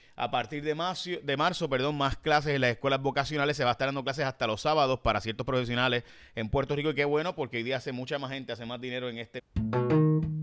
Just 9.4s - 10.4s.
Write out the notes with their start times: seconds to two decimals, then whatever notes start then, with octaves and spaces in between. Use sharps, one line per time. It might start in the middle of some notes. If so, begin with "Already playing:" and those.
9.56 A2
9.73 B2
9.90 D#3
10.22 D#3